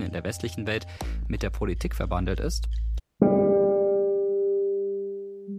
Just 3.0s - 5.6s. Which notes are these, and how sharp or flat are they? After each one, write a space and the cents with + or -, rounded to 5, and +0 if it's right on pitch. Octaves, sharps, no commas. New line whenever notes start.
G3 +20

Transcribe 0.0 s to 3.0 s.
in der westlichen Welt, mit der Politik verbandelt ist?